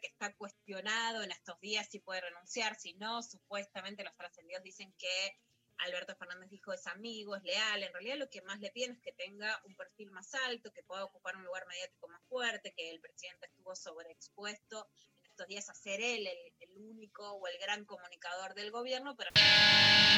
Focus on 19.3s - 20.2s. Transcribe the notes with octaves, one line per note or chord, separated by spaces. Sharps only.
G#3 D4